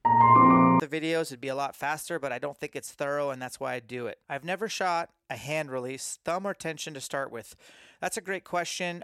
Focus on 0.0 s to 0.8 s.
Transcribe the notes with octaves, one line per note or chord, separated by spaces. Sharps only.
A#2 A#5
C6
F3 C4 D6
D6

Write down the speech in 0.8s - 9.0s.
the videos, it'd be a lot faster, but I don't think it's thorough, and that's why I do it. I've never shot a hand release, thumb or tension to start with. That's a great question.